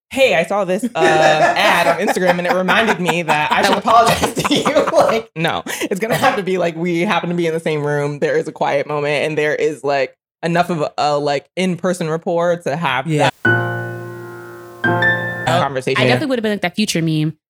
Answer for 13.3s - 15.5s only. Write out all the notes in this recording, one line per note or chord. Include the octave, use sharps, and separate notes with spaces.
A#2 F3 F#6
A#2 F3 G6
A6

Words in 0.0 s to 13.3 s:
Hey, I saw this uh, ad on Instagram and it reminded me that I should apologize to you. like, no, it's gonna have to be like we happen to be in the same room. There is a quiet moment and there is like enough of a like in person rapport to have Yeah.